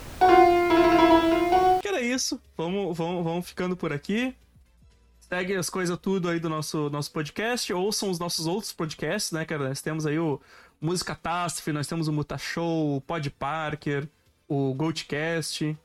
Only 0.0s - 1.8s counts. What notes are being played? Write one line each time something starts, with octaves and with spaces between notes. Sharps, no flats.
F#4
F4
E4
F4
E4
F4
E4
E4
F4
F#4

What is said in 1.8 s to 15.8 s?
que era isso. Vamos, vamos, vamos ficando por aqui. Segue as coisas tudo aí do nosso, nosso podcast. Ouçam os nossos outros podcasts, né, cara? Nós temos aí o Música Catástrofe, nós temos o Muta Show, o Pod Parker, o Goldcast.